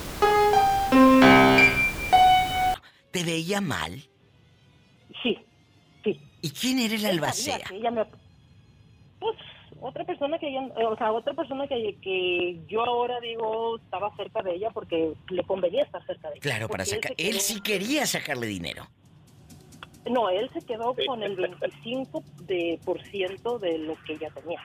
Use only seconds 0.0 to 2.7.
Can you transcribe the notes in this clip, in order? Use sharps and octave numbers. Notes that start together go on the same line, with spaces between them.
G#4
G5
C4
C2
D7
F#5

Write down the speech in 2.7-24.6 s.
te veía mal? Sí, sí. ¿Y quién era el albacea? ella me... Pues otra persona que ella, o sea, otra persona que, que yo ahora digo estaba cerca de ella porque le convenía estar cerca de ella. Claro, para sacar. Él quedó- sí quería sacarle dinero. No, él se quedó con el 25 de por ciento de lo que ella tenía.